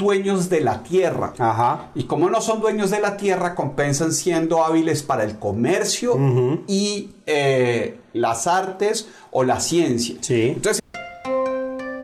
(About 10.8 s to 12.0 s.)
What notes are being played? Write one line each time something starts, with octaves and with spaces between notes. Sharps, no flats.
F5
C4
G5
D5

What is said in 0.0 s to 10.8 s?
dueños de la tierra. Y como no son dueños de la tierra, compensan siendo hábiles para el comercio y eh, las artes o la ciencia. Entonces